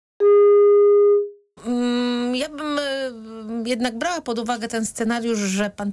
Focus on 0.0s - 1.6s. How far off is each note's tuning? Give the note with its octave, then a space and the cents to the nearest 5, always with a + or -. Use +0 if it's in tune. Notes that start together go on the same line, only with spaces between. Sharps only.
G#4 -25